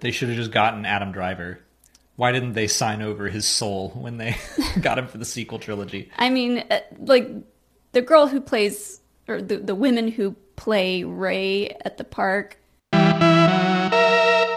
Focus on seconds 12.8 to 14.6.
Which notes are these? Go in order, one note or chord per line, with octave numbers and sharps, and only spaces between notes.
E3 G3
E3 E4
F#3
A#4 E5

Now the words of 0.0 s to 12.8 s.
they should have just gotten adam driver why didn't they sign over his soul when they got him for the sequel trilogy I mean, uh, like the girl who plays, or the the women who play Rey at the park.